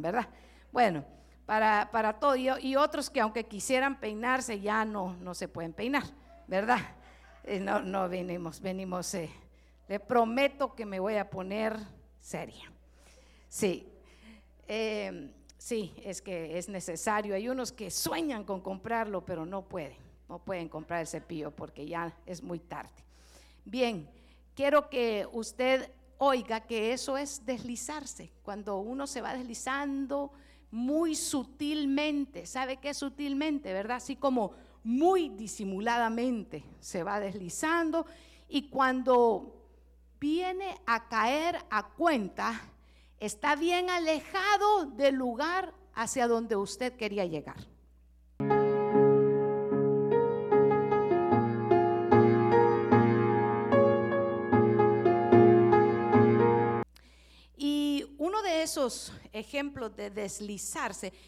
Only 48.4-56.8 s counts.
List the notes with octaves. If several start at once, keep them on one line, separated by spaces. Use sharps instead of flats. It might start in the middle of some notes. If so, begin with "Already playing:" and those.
Already playing: C#3 G#3
G#4
C#3 G#3
C#3 G#3
A#4
C#3 G#3 G#4
G#4
G#4
F4
A#2 G#3 G#4
F4
A#2 G#3 G#4
A#4
A#2 G#3 G#4
A#2 G#3 C#5
C#5
A#2 G#3 G#4
G#4
F4
A#2 G#3 F4
G#4
A#2 G#3 G#4
A#4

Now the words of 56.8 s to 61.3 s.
Y uno de esos ejemplos de deslizarse,